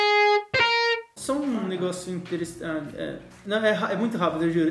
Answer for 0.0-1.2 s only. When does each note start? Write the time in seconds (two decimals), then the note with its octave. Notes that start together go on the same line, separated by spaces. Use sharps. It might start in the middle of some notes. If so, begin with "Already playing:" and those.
Already playing: G#4
0.54 C5
0.60 A#4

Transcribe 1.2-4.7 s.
Só um negócio interessante. ah, é, não, é, é muito rápido, eu juro.